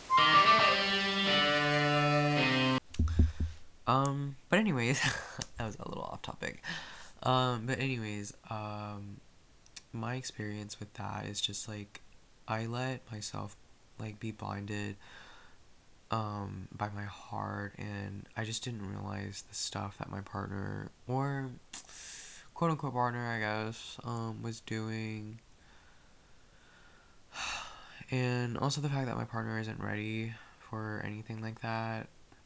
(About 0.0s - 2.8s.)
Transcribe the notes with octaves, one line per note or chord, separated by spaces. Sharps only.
C6
D#3 D6
G3 D6
A3 D6
G3 D#5
C5
D5
D3
C3 C5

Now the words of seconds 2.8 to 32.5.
Um, but anyways, that was a little off topic. Um, but anyways, um, my experience with that is just like I let myself like be blinded um, by my heart, and I just didn't realize the stuff that my partner, or quote unquote partner, I guess, um, was doing. And also the fact that my partner isn't ready for anything like that.